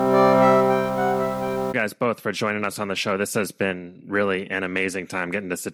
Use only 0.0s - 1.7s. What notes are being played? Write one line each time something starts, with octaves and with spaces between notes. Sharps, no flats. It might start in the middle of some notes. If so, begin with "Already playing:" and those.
Already playing: C3 G3 C4
D5
E5
G5
F#5
E5
G5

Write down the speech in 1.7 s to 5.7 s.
guys both for joining us on the show. This has been really an amazing time getting to sit